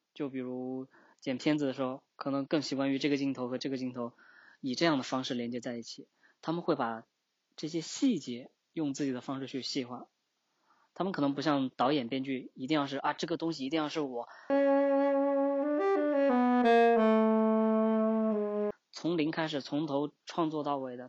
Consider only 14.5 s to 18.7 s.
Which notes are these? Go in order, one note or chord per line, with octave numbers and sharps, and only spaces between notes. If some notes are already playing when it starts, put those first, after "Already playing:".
Already playing: C#4
D4
G4
D4
C#4
B3
A#3
A3
G#3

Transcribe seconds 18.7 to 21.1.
从零开始，从头创作到尾的。